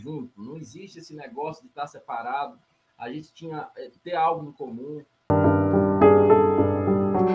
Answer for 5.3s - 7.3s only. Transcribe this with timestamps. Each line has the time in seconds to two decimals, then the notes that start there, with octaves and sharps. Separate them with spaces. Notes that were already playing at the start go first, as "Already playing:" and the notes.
Already playing: G2 D#3 A#4
5.44 G2
5.73 G3
6.01 G2 G#4
6.30 G2 A4
6.58 G2
6.87 G3
7.14 F#3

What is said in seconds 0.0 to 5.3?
junto. Não existe esse negócio de estar separado. A gente tinha é, ter algo em comum.